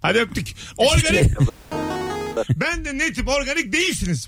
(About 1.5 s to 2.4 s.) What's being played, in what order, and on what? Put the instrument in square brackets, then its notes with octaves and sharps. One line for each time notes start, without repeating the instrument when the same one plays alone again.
[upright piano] F2 D#3 A#3 [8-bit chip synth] D#4
[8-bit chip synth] F#4
G#4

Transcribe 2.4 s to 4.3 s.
ben de netim organik değilsiniz.